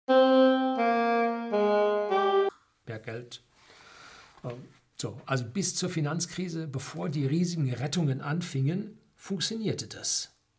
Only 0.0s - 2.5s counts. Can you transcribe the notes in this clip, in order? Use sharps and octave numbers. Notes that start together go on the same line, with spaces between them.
C4
A#3
G#3
G4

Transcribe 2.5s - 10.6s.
mehr Geld. Äh, so, also bis zur Finanzkrise, bevor die riesigen Rettungen anfingen, funktionierte das.